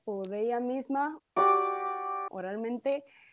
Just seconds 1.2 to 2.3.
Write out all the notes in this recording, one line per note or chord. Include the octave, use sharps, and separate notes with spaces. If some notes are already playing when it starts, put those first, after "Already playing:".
F#4 G4 D5 D6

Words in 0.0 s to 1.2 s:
por ella misma